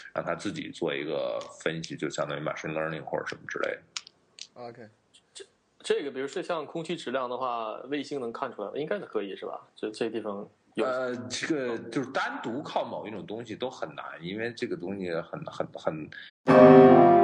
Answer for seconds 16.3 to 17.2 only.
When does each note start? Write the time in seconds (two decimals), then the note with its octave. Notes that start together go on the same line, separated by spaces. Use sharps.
16.48 G#1 C3 A#3 B3 D#5 C#6
16.86 G3 F4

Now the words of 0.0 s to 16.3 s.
让它自己做一个分析，就相当于 machine learning 或者什么之类的。OK，这这个，比如说像空气质量的话，卫星能看出来，应该是可以是吧？这这地方有呃，这个就是单独靠某一种东西都很难，因为这个东西很很很，